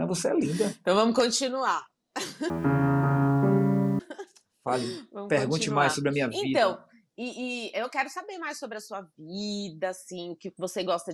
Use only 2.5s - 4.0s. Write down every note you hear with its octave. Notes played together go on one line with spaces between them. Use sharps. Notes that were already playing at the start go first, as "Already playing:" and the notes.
Already playing: E2
C#3
C#3
G3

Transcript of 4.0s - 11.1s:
Fale. Vamos Pergunte continuar. mais sobre a minha vida. Então, e, e, eu quero saber mais sobre a sua vida, assim, o que você gosta